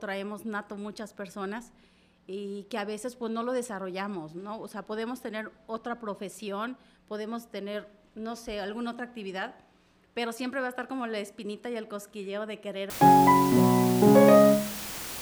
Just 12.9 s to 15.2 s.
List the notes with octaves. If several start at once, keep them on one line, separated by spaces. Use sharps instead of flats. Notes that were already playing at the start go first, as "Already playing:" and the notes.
C#3 F#3 G#5
B5
B2 F#3
C#3 G#3
C#5
D#5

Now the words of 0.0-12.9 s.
traemos nato muchas personas y que a veces pues no lo desarrollamos, ¿no? O sea, podemos tener otra profesión, podemos tener, no sé, alguna otra actividad, pero siempre va a estar como la espinita y el cosquilleo de querer